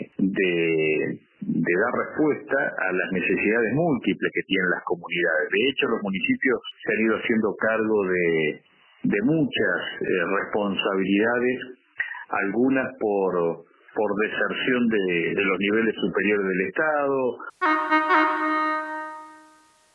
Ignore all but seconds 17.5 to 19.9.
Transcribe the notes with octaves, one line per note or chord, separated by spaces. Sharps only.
F#4
D#4
D#4
F#4
D#4
D#4